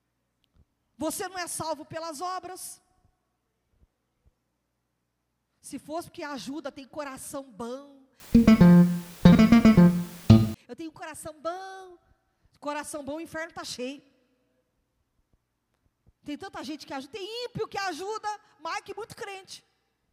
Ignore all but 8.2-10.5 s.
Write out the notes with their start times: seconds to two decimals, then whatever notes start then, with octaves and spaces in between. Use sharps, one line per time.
8.35 A#3
8.47 A3
8.61 F3
9.25 F3
9.32 A#3
9.39 A3
9.52 A#3
9.65 A3
9.77 F3
10.30 A2